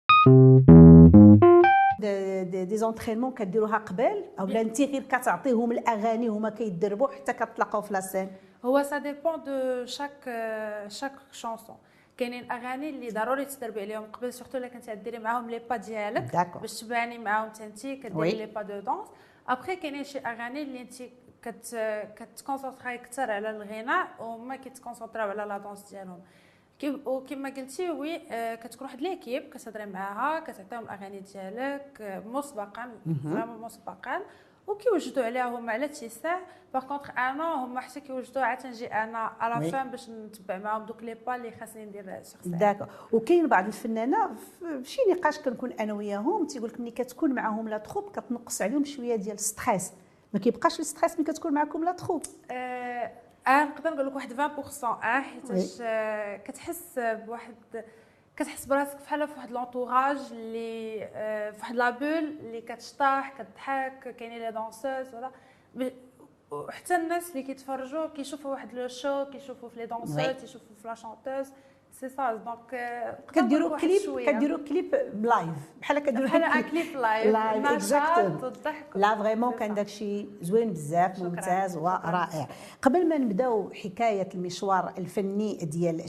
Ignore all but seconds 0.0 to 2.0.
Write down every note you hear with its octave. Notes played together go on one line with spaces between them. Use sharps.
D#6
C3
E2
G#2
F4
G5